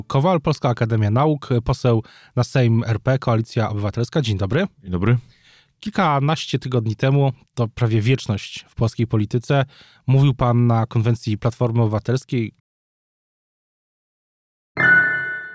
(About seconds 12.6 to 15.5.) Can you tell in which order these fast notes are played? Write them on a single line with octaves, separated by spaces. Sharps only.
C7 A6 F#6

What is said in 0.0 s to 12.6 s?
Kowal, Polska Akademia Nauk, poseł na Sejm RP, Koalicja Obywatelska. Dzień dobry. Dzień dobry. Kilkanaście tygodni temu, to prawie wieczność w polskiej polityce, mówił pan na konwencji Platformy Obywatelskiej,